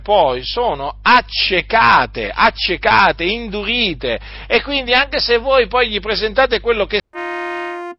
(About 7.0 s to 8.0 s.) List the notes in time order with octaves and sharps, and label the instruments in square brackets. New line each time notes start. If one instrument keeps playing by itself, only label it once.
[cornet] D#4 [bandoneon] F4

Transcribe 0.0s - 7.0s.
poi sono accecate, accecate, indurite e quindi anche se voi poi gli presentate quello che